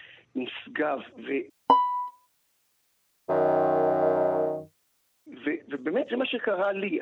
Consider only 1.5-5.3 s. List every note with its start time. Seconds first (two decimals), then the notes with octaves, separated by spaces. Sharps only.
1.70 B5
3.29 F#2 D#3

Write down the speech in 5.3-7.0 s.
ו, ובאמת זה מה שקרה לי.